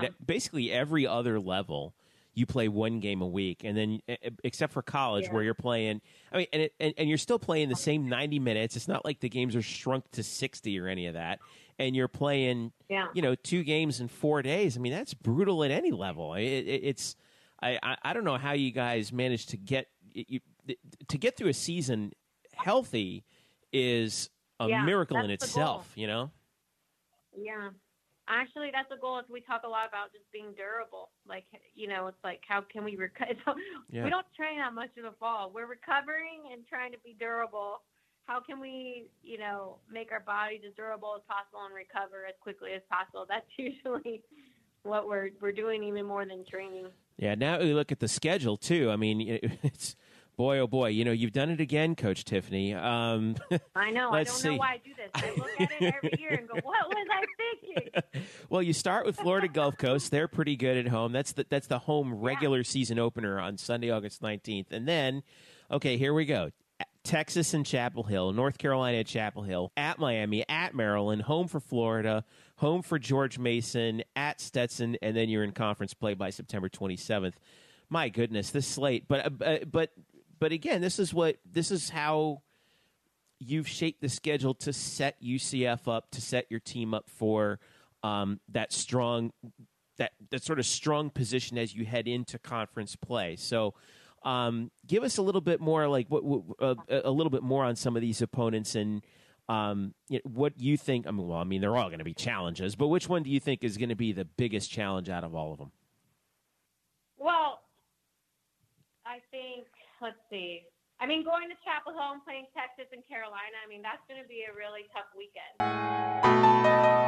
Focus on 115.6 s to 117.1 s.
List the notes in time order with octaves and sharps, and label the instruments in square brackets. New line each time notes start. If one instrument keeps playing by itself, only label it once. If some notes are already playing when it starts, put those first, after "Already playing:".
Already playing: [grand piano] A2 G#3 F#5 G#5
B2 A3 B5
A5
D#5
D#5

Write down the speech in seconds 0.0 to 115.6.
at basically every other level, you play one game a week, and then except for college yeah. where you're playing, I mean, and, it, and and you're still playing the same 90 minutes. It's not like the games are shrunk to 60 or any of that, and you're playing, yeah. you know, two games in four days. I mean, that's brutal at any level. It, it, it's I, I, I don't know how you guys managed to get you, to get through a season healthy is a yeah, miracle in itself. You know. Yeah, actually, that's a goal. Is we talk a lot about just being durable. Like you know, it's like how can we recover? yeah. We don't train that much in the fall. We're recovering and trying to be durable. How can we, you know, make our bodies as durable as possible and recover as quickly as possible? That's usually what we're we're doing, even more than training. Yeah, now we look at the schedule too. I mean, it's boy, oh boy, you know, you've done it again, Coach Tiffany. Um, I know. I don't see. know why I do this. I look at it every year and go, "What was I thinking?" well, you start with Florida Gulf Coast. They're pretty good at home. That's the that's the home regular yeah. season opener on Sunday, August nineteenth, and then, okay, here we go. Texas and Chapel Hill, North Carolina at Chapel Hill, at Miami, at Maryland, home for Florida, home for George Mason, at Stetson, and then you're in conference play by September 27th. My goodness, this slate. But uh, but but again, this is what this is how you've shaped the schedule to set UCF up to set your team up for um, that strong that that sort of strong position as you head into conference play. So um, give us a little bit more, like what, what uh, a little bit more on some of these opponents and um, you know, what you think. I mean, well, I mean, they're all going to be challenges, but which one do you think is going to be the biggest challenge out of all of them? Well, I think let's see. I mean, going to Chapel Hill and playing Texas and Carolina. I mean, that's going to be a really tough weekend.